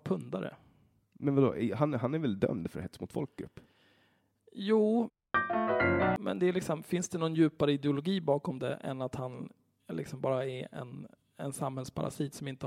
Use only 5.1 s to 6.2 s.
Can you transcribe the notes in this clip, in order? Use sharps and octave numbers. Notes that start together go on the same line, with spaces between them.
D6 G6 A#6
A3 F4
F#4 B4 D#5 E5
F#1 F3 C#4 F6 B6 C7
B1 F#3 D5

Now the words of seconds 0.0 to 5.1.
pundare. Men vadå, han, han är väl dömd för hets mot folkgrupp? Jo,